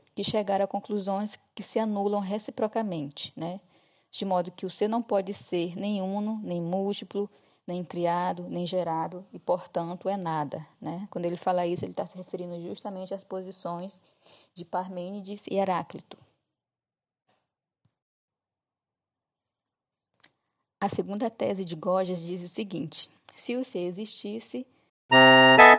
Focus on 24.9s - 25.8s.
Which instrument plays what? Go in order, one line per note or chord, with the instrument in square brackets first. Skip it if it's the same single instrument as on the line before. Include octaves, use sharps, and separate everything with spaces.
[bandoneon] C3 A#5
B3 A4 D#5 E5 G#5 A5